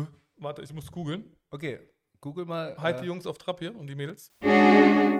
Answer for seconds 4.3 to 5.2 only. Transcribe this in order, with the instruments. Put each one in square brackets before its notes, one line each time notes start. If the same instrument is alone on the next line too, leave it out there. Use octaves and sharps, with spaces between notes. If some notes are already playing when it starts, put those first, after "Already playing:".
[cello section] G#3 C#4 D4 F#4 G#4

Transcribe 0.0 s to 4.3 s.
Warte, ich muss googeln. okay, google mal. Halt die äh, Jungs auf Trab hier und die Mädels.